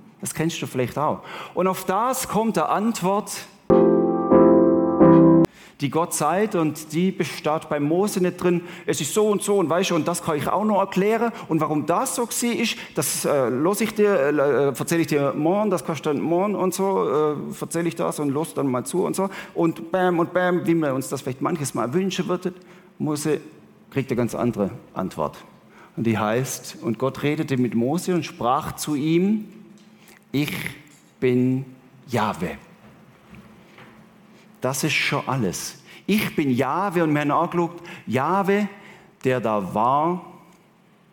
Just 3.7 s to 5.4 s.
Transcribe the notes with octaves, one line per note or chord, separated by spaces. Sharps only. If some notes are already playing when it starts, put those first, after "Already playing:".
Already playing: F3 A3 C4 E4 G4
F3 A3 C4 E4 G4
E3 G3 C4 E4 G4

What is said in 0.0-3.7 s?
Das kennst du vielleicht auch. Und auf das kommt der Antwort,